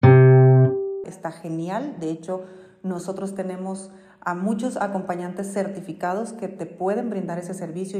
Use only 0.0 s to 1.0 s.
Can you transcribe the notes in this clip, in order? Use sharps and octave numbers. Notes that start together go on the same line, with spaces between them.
C3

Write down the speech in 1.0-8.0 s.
está genial. De hecho, nosotros tenemos a muchos acompañantes certificados que te pueden brindar ese servicio.